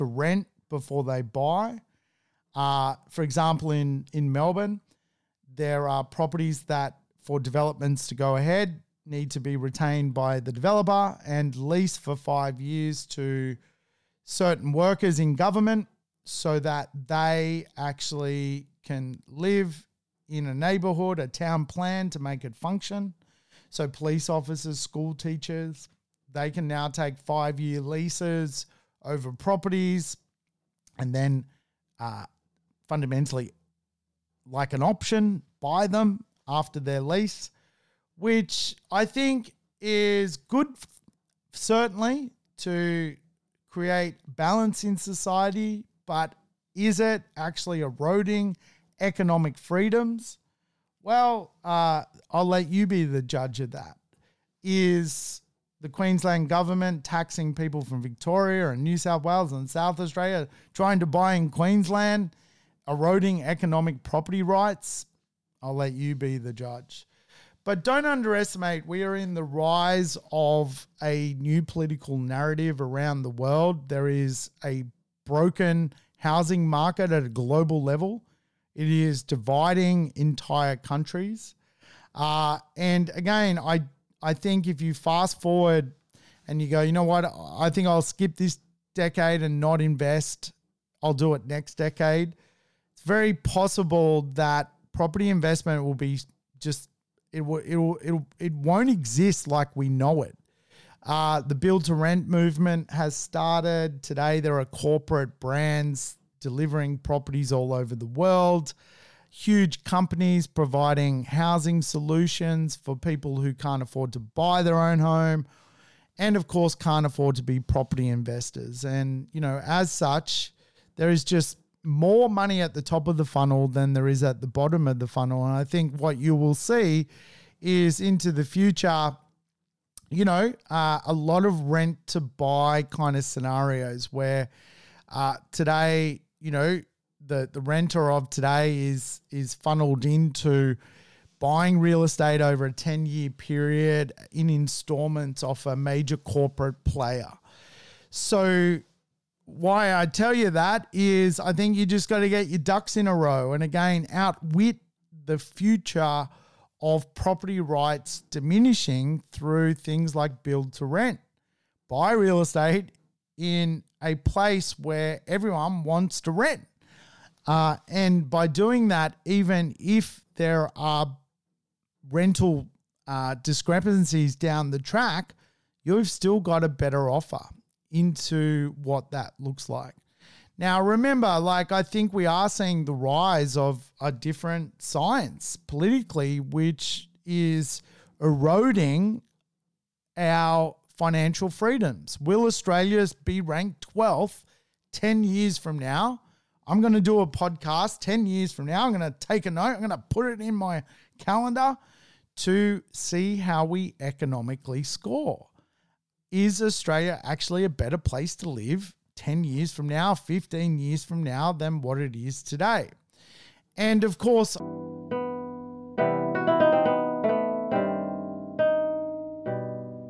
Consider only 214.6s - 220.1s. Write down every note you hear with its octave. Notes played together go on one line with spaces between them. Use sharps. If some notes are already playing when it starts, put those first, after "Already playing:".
Already playing: G2 E3 G3 B3
B3
C3 E3 G3 B3
F#4
E4
D#4
C4
B3
A3
B3
G2 D#3 G3 C4
D#4
B2 G3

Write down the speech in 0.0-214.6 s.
rent before they buy. Uh, for example, in, in Melbourne, there are properties that, for developments to go ahead, need to be retained by the developer and leased for five years to certain workers in government so that they actually can live in a neighborhood, a town plan to make it function. So, police officers, school teachers, they can now take five year leases over properties and then uh, fundamentally like an option, buy them after their lease, which I think is good, certainly, to create balance in society, but is it actually eroding economic freedoms? Well, uh, I'll let you be the judge of that. Is the Queensland government taxing people from Victoria and New South Wales and South Australia trying to buy in Queensland? eroding economic property rights, I'll let you be the judge. But don't underestimate, we are in the rise of a new political narrative around the world. There is a broken housing market at a global level, it is dividing entire countries. Uh, and again, I, I think if you fast forward and you go, you know what, I think I'll skip this decade and not invest, I'll do it next decade It's very possible that property investment will be just it will it will it, will, it won't exist like we know it. Uh, the build to rent movement has started. Today there are corporate brands delivering properties all over the world. Huge companies providing housing solutions for people who can't afford to buy their own home and of course can't afford to be property investors. And you know, as such, there is just more money at the top of the funnel than there is at the bottom of the funnel. And I think what you will see is into the future, you know, uh, a lot of rent to buy kind of scenarios where uh, today, you know, the, the renter of today is is funneled into buying real estate over a 10 year period in installments off a major corporate player. So why I tell you that is I think you just got to get your ducks in a row and again outwit the future of property rights diminishing through things like build to rent. Buy real estate in a place where everyone wants to rent. Uh, and by doing that, even if there are rental uh, discrepancies down the track, you've still got a better offer into what that looks like. Now, remember, like, I think we are seeing the rise of a different science politically, which is eroding our financial freedoms. Will Australia be ranked 12th 10 years from now? I'm going to do a podcast 10 years from now. I'm going to take a note. I'm going to put it in my calendar to see how we economically score. Is Australia actually a better place to live 10 years from now, 15 years from now than what it is today? And of course,